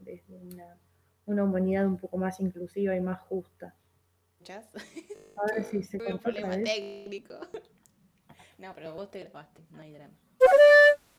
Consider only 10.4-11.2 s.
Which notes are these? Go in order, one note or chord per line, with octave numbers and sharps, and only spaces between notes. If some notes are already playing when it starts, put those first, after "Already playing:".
C5
F#5
C#5
D5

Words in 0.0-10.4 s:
una, una, humanidad un poco más inclusiva y más justa. A ver si se un problema técnico. No, pero vos te grabaste, no hay drama.